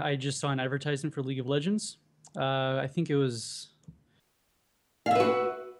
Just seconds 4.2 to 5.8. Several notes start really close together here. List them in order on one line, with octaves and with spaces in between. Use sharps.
F5 E5 B4 F#4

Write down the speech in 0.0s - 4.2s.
I just saw an advertisement for League of Legends. Uh, I think it was